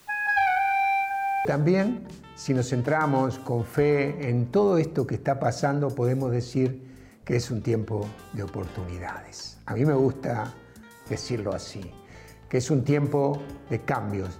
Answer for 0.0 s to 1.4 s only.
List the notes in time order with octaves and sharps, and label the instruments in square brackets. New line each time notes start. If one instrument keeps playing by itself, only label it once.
[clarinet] G#5
G#5
G5
F#5
G5
G5